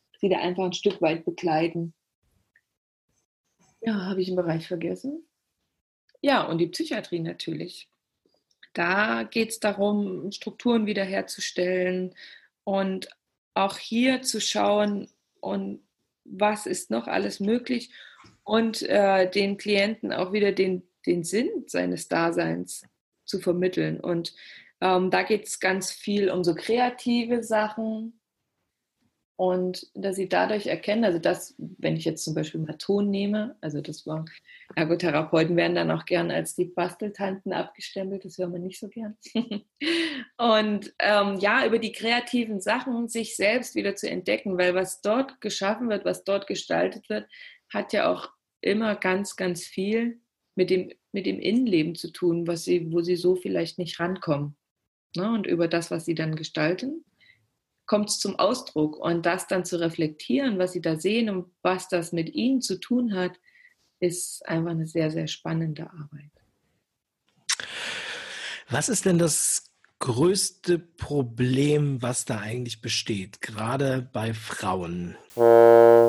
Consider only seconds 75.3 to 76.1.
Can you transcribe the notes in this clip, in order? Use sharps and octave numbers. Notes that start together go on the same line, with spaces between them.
A#2